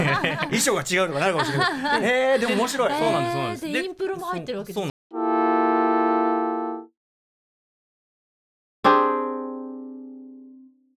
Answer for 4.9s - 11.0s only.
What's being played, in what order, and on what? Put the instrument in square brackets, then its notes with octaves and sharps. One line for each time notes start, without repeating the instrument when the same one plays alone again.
[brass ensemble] A#3 E4 F4 G4 A4
[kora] C4 D4 G4 G#4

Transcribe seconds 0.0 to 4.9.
ね。衣装が違うとかなるかもしれない えー、でも面白い、えー。そうなんですそうなんです。でインプロも入ってるわけですよね。